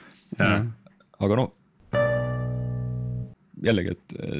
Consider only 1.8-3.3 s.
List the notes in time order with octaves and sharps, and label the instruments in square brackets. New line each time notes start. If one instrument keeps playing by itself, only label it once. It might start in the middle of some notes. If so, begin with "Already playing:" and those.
[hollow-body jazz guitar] B1 D5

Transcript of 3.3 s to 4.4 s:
jällegi, et